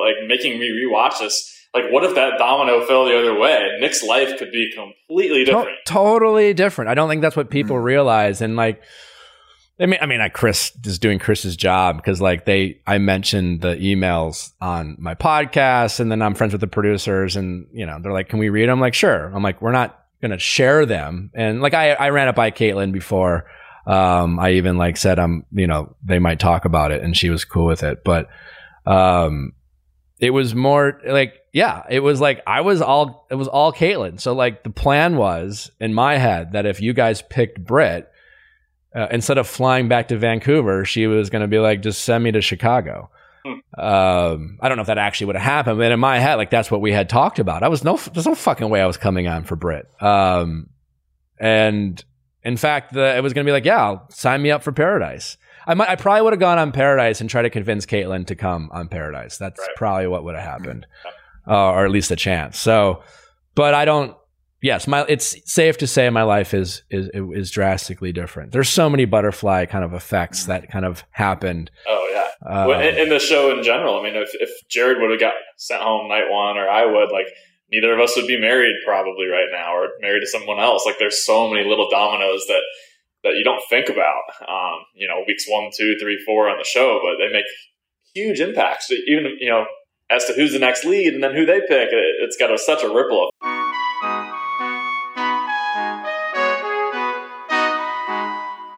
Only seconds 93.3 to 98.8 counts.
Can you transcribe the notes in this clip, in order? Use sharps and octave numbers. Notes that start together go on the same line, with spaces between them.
B3 D#4 F#4 C#6
B5
G#3 B3 D#4 F#4 D#6
C#6
B3 F#4
B3 D#4 F#4 B5
G#5
G#3 D#4 F#4
D#5
G#3 B3 F#4 C#5
G#4
B3 F#4 B4
B3 D#4 F#4 D#5
B5
G#3 D#4 F#4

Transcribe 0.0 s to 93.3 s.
like making me rewatch this like what if that domino fell the other way? Nick's life could be completely different. To- totally different. I don't think that's what people mm. realize. And like, I mean, I mean, I, Chris is doing Chris's job because like they, I mentioned the emails on my podcast, and then I'm friends with the producers, and you know, they're like, "Can we read them?" I'm like, "Sure." I'm like, "We're not gonna share them," and like I, I ran it by Kaitlyn before. Um, I even like said, I'm, you know, they might talk about it, and she was cool with it, but, um, it was more like yeah, it was like I was all it was all Kaitlyn. So like the plan was in my head that if you guys picked Britt uh, instead of flying back to Vancouver, she was going to be like, just send me to Chicago. Hmm. Um, I don't know if that actually would have happened, but in my head, like that's what we had talked about. I was no, there's no fucking way I was coming on for Britt. Um, and in fact, the, it was going to be like, yeah, sign me up for Paradise. I might, I probably would have gone on Paradise and tried to convince Kaitlyn to come on Paradise. That's right. probably what would have happened, uh, or at least a chance. So, but I don't. Yes, my it's safe to say my life is is is drastically different. There's so many butterfly kind of effects that kind of happened. Oh yeah, uh, well, in, in, the show in general. I mean, if if Jared would have got sent home night one, or I would, like neither of us would be married probably right now, or married to someone else. Like there's so many little dominoes that that you don't think about. Um, you know, weeks one, two, three, four on the show, but they make huge impacts. Even you know, as to who's the next lead and then who they pick, it, has got a, such a ripple